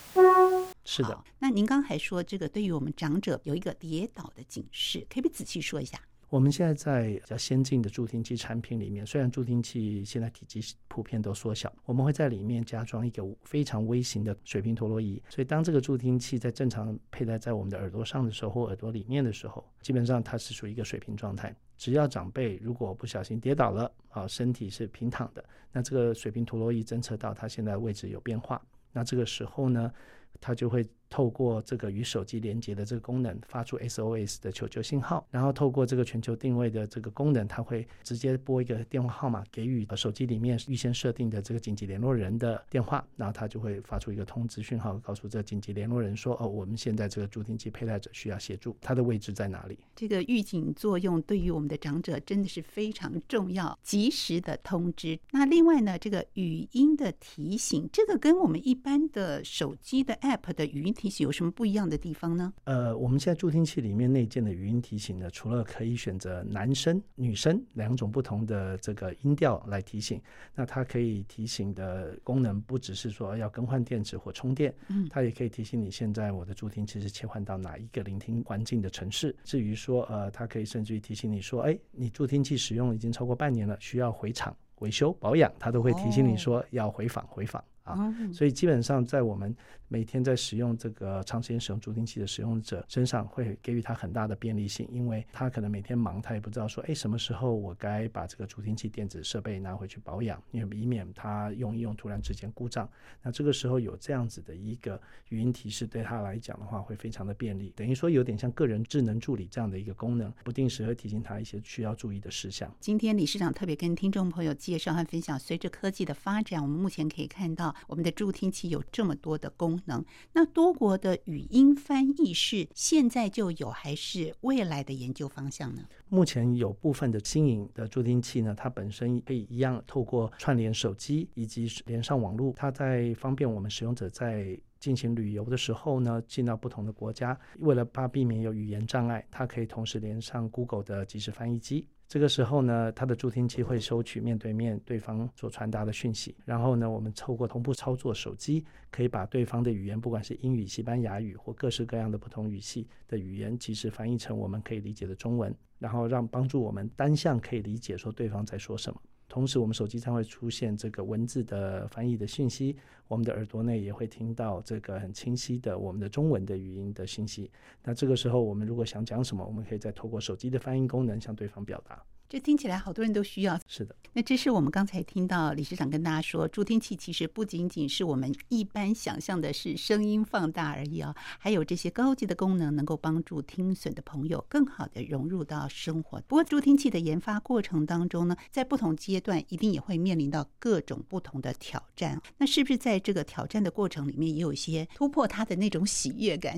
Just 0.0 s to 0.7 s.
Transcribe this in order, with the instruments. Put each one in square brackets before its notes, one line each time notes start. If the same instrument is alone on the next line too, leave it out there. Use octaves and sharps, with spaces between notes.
[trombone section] F#4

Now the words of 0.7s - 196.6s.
是的。那您刚才说这个对于我们长者有一个跌倒的警示，可以不可以仔细说一下？我们现在在比较先进的助听器产品里面，虽然助听器现在体积普遍都缩小，我们会在里面加装一个非常微型的水平陀螺仪，所以当这个助听器在正常佩戴在我们的耳朵上的时候，或耳朵里面的时候，基本上它是属于一个水平状态。只要长辈如果不小心跌倒了，啊，身体是平躺的，那这个水平陀螺仪侦测到它现在位置有变化，那这个时候呢，它就会。透过这个与手机连接的这个功能，发出 SOS 的求救信号，然后透过这个全球定位的这个功能，它会直接拨一个电话号码给予手机里面预先设定的这个紧急联络人的电话，然后它就会发出一个通知讯号，告诉这紧急联络人说：“哦，我们现在这个助听器佩戴者需要协助，它的位置在哪里？”这个预警作用对于我们的长者真的是非常重要，及时的通知。那另外呢，这个语音的提醒，这个跟我们一般的手机的 App 的语音提醒有什么不一样的地方呢？呃，我们现在助听器里面内建的语音提醒呢，除了可以选择男生、女生两种不同的这个音调来提醒，那它可以提醒的功能不只是说要更换电池或充电，嗯，它也可以提醒你现在我的助听器是切换到哪一个聆听环境的城市。至于说呃，它可以甚至于提醒你说，哎，你助听器使用已经超过半年了，需要回厂维修保养，它都会提醒你说要回访回访。啊，所以基本上在我们每天在使用这个长时间使用助听器的使用者身上，会给予他很大的便利性，因为他可能每天忙，他也不知道说，哎，什么时候我该把这个助听器电子设备拿回去保养，因为以免他用一用突然之间故障。那这个时候有这样子的一个语音提示，对他来讲的话会非常的便利，等于说有点像个人智能助理这样的一个功能，不定时会提醒他一些需要注意的事项。今天李市长特别跟听众朋友介绍和分享，随着科技的发展，我们目前可以看到。我们的助听器有这么多的功能，那多国的语音翻译是现在就有，还是未来的研究方向呢？目前有部分的新颖的助听器呢，它本身可以一样透过串联手机以及连上网络，它在方便我们使用者在进行旅游的时候呢，进到不同的国家，为了怕避免有语言障碍，它可以同时连上 Google 的即时翻译机。这个时候呢，它的助听器会收取面对面对方所传达的讯息，然后呢，我们透过同步操作手机，可以把对方的语言，不管是英语、西班牙语或各式各样的不同语系的语言，及时翻译成我们可以理解的中文，然后让帮助我们单向可以理解说对方在说什么。同时，我们手机上会出现这个文字的翻译的信息，我们的耳朵内也会听到这个很清晰的我们的中文的语音的信息。那这个时候，我们如果想讲什么，我们可以再透过手机的翻译功能向对方表达。这听起来好多人都需要。是的，那这是我们刚才听到理事长跟大家说，助听器其实不仅仅是我们一般想象的是声音放大而已啊，还有这些高级的功能，能够帮助听损的朋友更好的融入到生活。不过，助听器的研发过程当中呢，在不同阶段一定也会面临到各种不同的挑战。那是不是在这个挑战的过程里面，也有一些突破它的那种喜悦感？